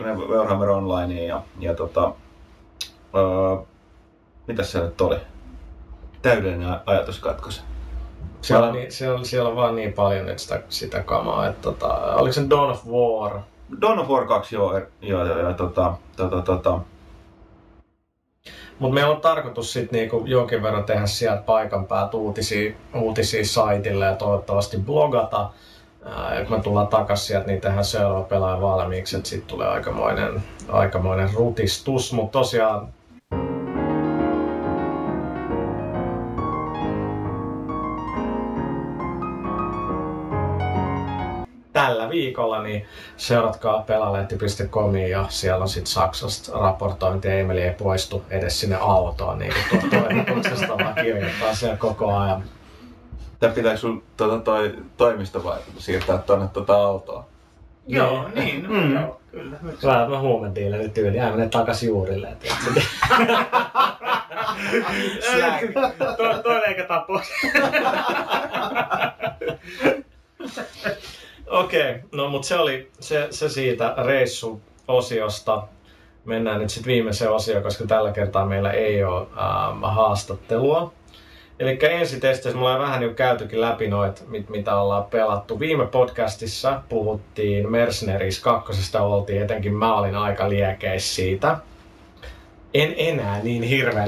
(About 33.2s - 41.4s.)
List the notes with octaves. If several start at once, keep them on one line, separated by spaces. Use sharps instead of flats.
F1 F2 C#3 F#3 C4 A#4
F#4
D#2 D#3 A#3 C#4 G#4
D#4
F4
D#2 D#3 G#3 C#4 F4
F4
D#4
F2 D#3 G#3 C#4 F4
F#4
F4
C#2 C3 F3 D#4
F4
F#4
G#1 G#2 F3 A#3 C#4 A#4
A#4
D#5
A#1 A#2 F3 C4 F#5
F1 D#2 D#3 A#3 C#6
C6
A#5
G#5
G#1 G#2 D#3 G#3 C4 A#5
F2 C3 D#3 A#3 C#6
A#1 G#2 D#3 C#6
C6
A#5
C6
A#1 A#2 G#3 C4 A#5
D#2 C#3 F3 A#5
C2 C3 F3 C6
D#6
A#1 G#2 F3 C#6
D#6
C#6
D#2 D#3 F#3 A#3
F#1 F#2 C#3 G#3 C6
F#5
C#2 C#3 F#3 A#5
C6
A#5
G#5
A#1 F3 F#5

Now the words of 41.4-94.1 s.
tällä viikolla niin seuratkaa pelaalehti.comiin ja siellä on sitten Saksasta raportointi. Emeli ei poistu edes sinne autoon, niin kuin tuo toimituksesta vaan kirjoittaa siellä koko ajan. Tää pitääkö sun tota, toi toimisto vai siirtää tonne tota autoa? Joo, niin, no, Mm. joo, kyllä. miksi? Vähän mä huumentiin nyt tyyli, hän menee takas juurille. et- Slang. Tuo, tuo leikataan pois. Okei, okay, no mut se oli se, se siitä reissuosiosta. Mennään nyt sitten viimeiseen osioon, koska tällä kertaa meillä ei ole ähm, haastattelua. Eli ensi testeissä me ollaan vähän jo käytykin läpi noit, mit, mitä ollaan pelattu. Viime podcastissa puhuttiin Mercenaries 2. oltiin, etenkin mä olin aika liekeis siitä. En enää niin hirveän.